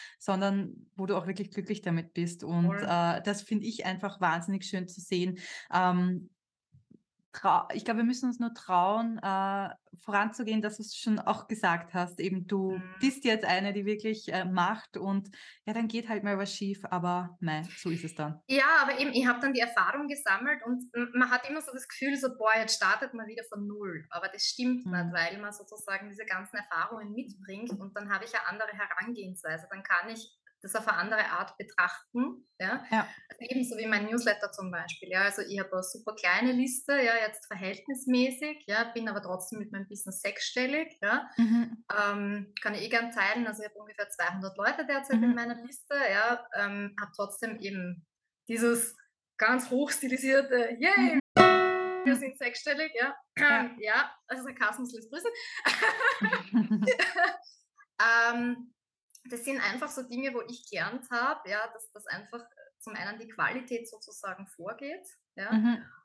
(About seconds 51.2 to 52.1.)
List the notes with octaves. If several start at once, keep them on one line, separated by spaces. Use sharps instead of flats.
F#4 E5 F#5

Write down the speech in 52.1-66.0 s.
wir sind sechsstellig, ja. Ja, ja also Sarkasmus lässt grüßen. ähm, das sind einfach so Dinge, wo ich gelernt habe, ja, dass das einfach zum einen die Qualität sozusagen vorgeht, ja, mhm.